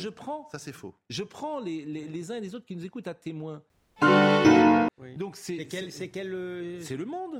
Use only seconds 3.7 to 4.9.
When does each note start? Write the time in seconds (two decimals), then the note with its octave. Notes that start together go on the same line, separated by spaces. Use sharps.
4.02 D3 G3 F#4 A4 B4 C6 F6
4.45 F#1 A#3 D#4